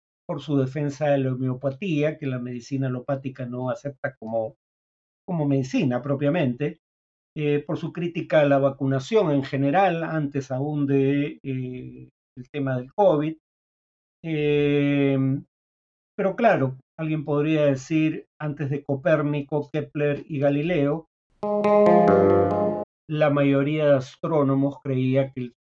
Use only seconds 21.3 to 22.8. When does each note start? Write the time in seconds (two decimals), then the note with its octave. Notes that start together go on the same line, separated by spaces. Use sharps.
21.43 G#3
21.64 G#3
21.86 F3
22.08 G2
22.30 F3
22.51 G#3